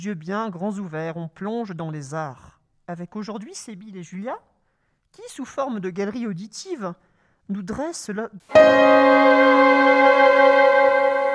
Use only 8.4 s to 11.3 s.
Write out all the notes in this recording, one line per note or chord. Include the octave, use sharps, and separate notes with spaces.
C#4 C5 D#5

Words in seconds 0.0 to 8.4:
yeux bien grands ouverts, on plonge dans les arts. Avec aujourd'hui Sébille et Julia, qui, sous forme de galerie auditive, nous dressent, le-